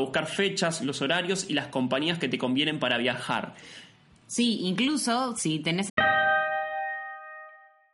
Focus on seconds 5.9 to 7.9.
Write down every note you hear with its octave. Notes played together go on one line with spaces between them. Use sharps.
D#5 G5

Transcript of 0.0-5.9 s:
buscar fechas, los horarios y las compañías que te convienen para viajar. Sí, incluso si tenés